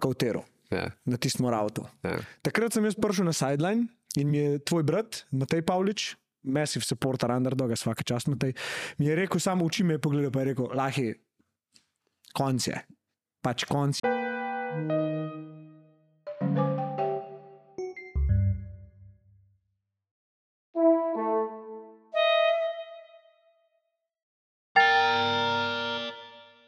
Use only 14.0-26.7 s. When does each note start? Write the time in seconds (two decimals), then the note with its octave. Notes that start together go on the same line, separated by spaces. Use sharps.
14.03 A#3 B4 G5
14.71 D#3
14.90 D#5
16.27 D5
16.41 D3 F#3 G3 A3 C#4
16.54 D3 G#3 B4 C5 G#5 D6
16.78 G5
16.98 G4 C#5 E5 G5
17.78 F#4
17.97 C7
18.16 C#2
18.29 G2
20.77 E4
21.16 A3
22.14 D#5 E5
24.76 A#4 D5 G5 A#5 A6